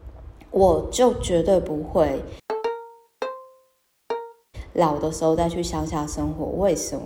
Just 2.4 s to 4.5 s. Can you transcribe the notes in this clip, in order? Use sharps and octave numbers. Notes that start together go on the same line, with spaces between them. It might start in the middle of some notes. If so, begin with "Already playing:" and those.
A4
A#4
C5
A#4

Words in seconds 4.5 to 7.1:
老的时候再去乡下生活。为什么？